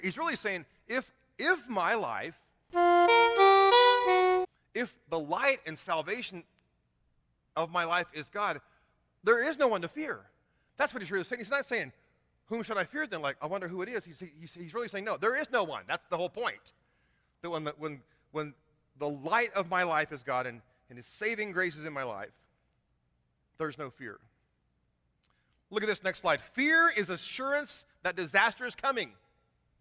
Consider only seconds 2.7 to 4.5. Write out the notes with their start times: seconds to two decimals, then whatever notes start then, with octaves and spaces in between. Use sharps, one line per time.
2.75 F4
3.08 A#4
3.38 G4
3.71 B4
4.07 F#4